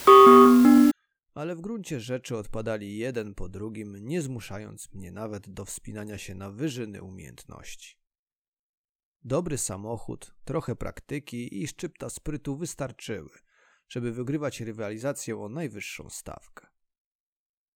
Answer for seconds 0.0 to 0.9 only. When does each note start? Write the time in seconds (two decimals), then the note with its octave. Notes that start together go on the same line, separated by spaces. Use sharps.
0.07 G4 C#6 D#6
0.26 B3
0.46 B3
0.65 D4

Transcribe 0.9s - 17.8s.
ale w gruncie rzeczy odpadali jeden po drugim, nie zmuszając mnie nawet do wspinania się na wyżyny umiejętności. Dobry samochód, trochę praktyki i szczypta sprytu wystarczyły, żeby wygrywać rywalizację o najwyższą stawkę.